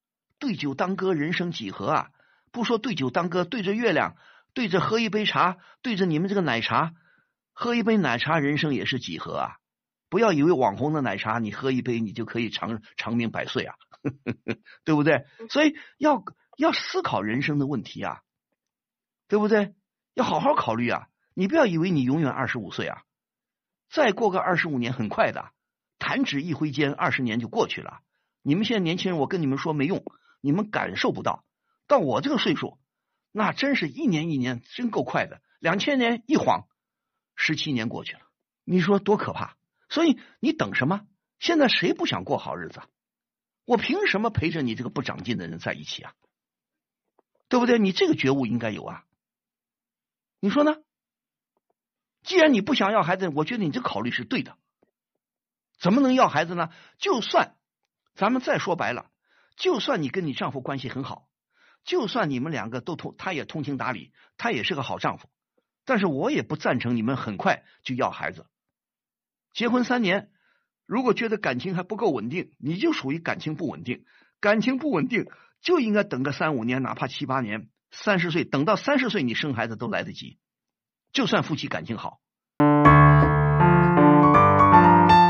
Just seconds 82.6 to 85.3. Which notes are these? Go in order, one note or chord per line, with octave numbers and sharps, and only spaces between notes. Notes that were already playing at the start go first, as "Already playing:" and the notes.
Already playing: D3
D2 C#6
D2
F3
D3
C#6
G2 D6
C#6
F3 A5
A#5
A5